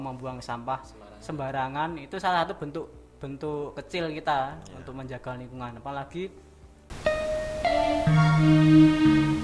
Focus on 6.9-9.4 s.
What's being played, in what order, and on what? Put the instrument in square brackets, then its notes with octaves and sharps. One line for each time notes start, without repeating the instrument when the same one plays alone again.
[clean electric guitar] D#5
[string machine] D4 [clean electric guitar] E5 F5
[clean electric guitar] D#3 [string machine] F5 A#5 C#6
[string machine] D#4
[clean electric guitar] D2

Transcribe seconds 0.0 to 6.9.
membuang sampah sembarangan, itu salah satu bentuk bentuk kecil kita untuk menjaga lingkungan. Apalagi